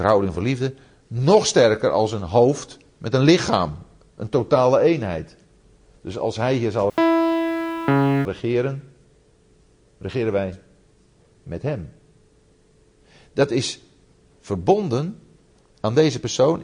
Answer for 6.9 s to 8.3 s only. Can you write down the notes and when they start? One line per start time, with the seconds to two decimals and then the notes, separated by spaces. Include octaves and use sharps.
6.98 E4
7.88 C#3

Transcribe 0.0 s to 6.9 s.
verhouding van liefde. Nog sterker als een hoofd met een lichaam. Een totale eenheid. Dus als hij hier zal